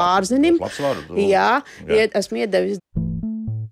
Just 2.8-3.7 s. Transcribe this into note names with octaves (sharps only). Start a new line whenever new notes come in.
D1 G2 E3 A3
A3
A2